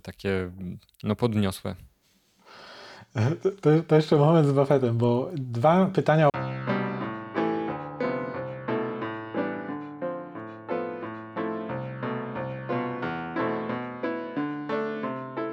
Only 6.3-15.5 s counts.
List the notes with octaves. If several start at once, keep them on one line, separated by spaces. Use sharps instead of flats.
C2
B2 G3
A2
E3 A3 E4 G4
D2
C3 F3 B3
C2
B2 A3 E4 A4
A2
E3 G3 B3 D4
D3
F3 C4
A2
F3 B3 F4 A4
A2
F3 A3 C4 E4
C2
B2 A3
C2
B2 B3 F4
E2
B2 A3 C4 E4
B2
B3 E4
D3
A3 D4
C3
E4 A4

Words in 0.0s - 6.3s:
takie no podniosłe. To, to, jeszcze moment z Buffettem, bo dwa pytania